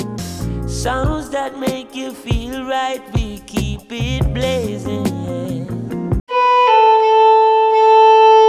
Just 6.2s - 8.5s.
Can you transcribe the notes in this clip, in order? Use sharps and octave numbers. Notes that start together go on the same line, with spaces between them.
B4
A4
A4
A4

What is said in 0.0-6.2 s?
Sounds that make you feel right, we keep it blazing.